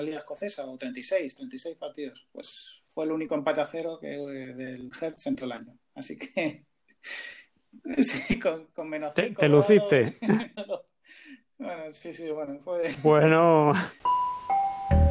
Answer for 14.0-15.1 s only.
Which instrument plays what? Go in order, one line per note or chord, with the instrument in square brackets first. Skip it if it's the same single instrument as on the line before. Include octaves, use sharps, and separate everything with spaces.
[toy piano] B5
G5
[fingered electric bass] D#1 [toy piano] C#5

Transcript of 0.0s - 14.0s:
la Liga Escocesa, o 36, 36 partidos. Pues fue el único empate a cero que, eh, del Hertz en todo el año. Así que Sí, con, menos ¿Te, ¿Te luciste? bueno, sí, sí, bueno, fue... Bueno...